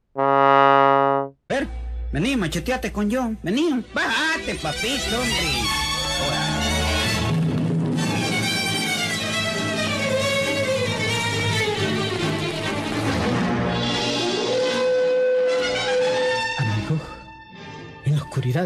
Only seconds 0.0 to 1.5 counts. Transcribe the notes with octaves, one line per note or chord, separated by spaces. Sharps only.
C#3